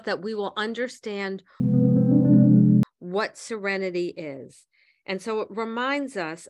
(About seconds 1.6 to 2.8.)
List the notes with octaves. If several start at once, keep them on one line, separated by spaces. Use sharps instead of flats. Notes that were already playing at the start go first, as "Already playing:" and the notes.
Already playing: C3 F3 G#3 B3
B3
C4
C4
D4
C3 F3 G#3 D4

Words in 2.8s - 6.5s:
what serenity is. And so it reminds us